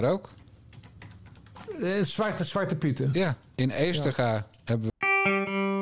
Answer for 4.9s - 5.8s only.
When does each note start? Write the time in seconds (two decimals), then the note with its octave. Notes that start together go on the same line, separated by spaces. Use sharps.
5.03 G4
5.26 G3
5.47 G3